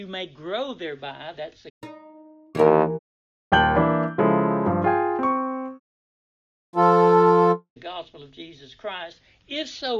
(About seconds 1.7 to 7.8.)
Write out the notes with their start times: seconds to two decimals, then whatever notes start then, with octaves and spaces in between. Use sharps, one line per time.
1.83 D#4
2.55 D#2 E3 G4 A#4
3.52 D#1 D#2 G5 A5 G6 F#7
3.76 E3 A#3 D4 E4
4.18 C#3 F3 G#3 E4 A4
4.66 G2 F3
4.84 F4 G#4 G5 G#5
5.19 C4 C#6
6.76 F3 F4 A4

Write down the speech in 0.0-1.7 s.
you may grow thereby, that's the